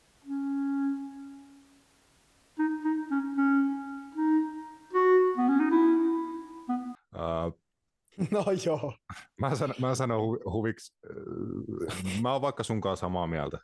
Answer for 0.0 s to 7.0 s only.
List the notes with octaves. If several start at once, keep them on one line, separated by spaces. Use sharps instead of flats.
C#4
D#4
D#4
C#4
C#4
D#4
F#4
B3
C#4
D#4
E4
B3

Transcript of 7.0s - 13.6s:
Äh, No joo. Mä, san, mä sanon hu, huviksi, äh, mä oon vaikka sunkaan samaa mieltä.